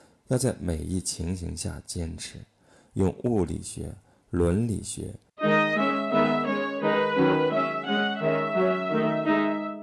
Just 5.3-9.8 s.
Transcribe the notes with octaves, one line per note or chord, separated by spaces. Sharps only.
D#3 G#3 D#4 D#5
G#3 C#4 E5
D#3 G#3 B3 D#4 E5
G#3 C#4 C#5
D#3 G#3 D#4 B4
D#3 F#3 C#4
G#3 C#4 E5
G#3 C#4 F#5
D#3 G#3 C#4 E5
F#3 C#4
D#3 A3 D#4
G#3 D#4 E5